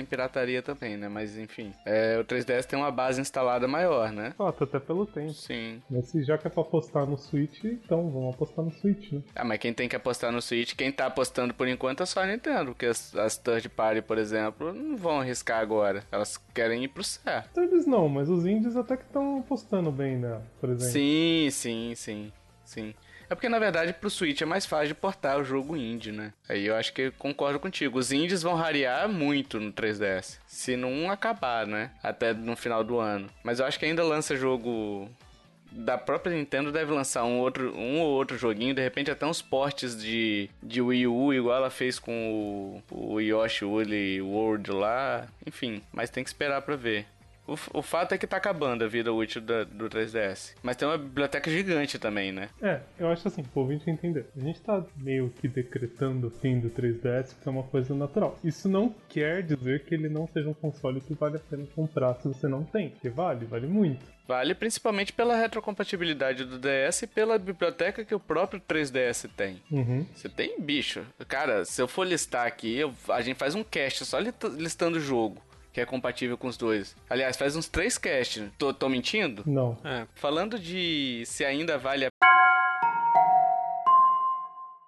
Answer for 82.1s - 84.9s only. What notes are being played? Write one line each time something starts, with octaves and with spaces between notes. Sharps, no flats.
F#5 C6 F6 G#6 C#7 F#7
A#5
F5 F#5
C6